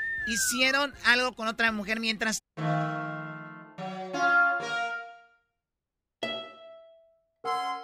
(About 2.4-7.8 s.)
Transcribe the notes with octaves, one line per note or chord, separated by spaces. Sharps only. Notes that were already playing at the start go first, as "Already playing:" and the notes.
D#3 F3 A3
F#3
C#4 F4
A#3 A#4
E5
C#4 A#4 F#5 C6 E6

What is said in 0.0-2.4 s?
hicieron algo con otra mujer, mientras